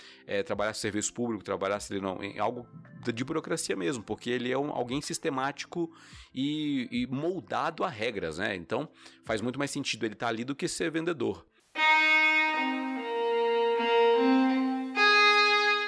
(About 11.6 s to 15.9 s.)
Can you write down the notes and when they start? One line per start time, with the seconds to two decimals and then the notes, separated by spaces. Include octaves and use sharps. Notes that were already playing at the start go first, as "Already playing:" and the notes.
11.76 D#4
12.57 C4
12.96 A#3
13.76 A#3
14.16 C4
14.97 G#4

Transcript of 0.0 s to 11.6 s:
é, trabalhasse serviço público, trabalhasse não, em algo de burocracia mesmo, porque ele é um, alguém sistemático e, e moldado a regras, né? Então faz muito mais sentido ele estar tá ali do que ser vendedor.